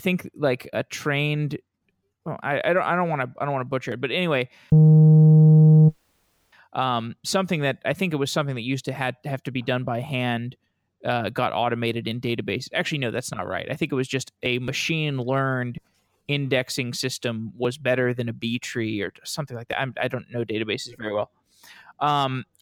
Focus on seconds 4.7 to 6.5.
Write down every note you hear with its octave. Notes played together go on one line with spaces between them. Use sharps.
D#3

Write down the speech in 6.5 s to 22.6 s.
um, something that I think it was something that used to had have to be done by hand. Uh, got automated in database. Actually, no, that's not right. I think it was just a machine learned indexing system was better than a B tree or something like that. I'm, I do not know databases very well. Um,